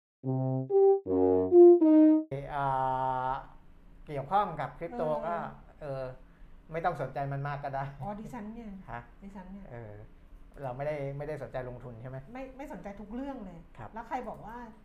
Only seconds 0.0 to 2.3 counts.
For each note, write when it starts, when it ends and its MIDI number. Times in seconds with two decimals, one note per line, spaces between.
0.25 0.60 48
0.70 0.93 67
1.07 1.44 42
1.52 1.73 65
1.81 2.17 63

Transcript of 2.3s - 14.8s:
อ่าเกี่ยวข้องกับคริปโตเออ ก็เออไม่ต้องสนใจมันมากก็ได้อ๋อดิฉันเนี่ยฮะดิฉันเนี่ยเออเราไม่ได้ไม่ได้สนใจลงทุนใช่ไหมไม่ไม่สนใจทุกเรื่องเลยครับแล้วใครบอกว่า